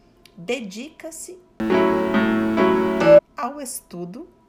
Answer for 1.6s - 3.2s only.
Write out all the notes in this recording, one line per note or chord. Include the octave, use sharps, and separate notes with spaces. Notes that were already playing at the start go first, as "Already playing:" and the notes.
Already playing: A2
F#3 C#4 E4
A2
F#3 C#4 E4
E3 D4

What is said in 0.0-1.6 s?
dedica-se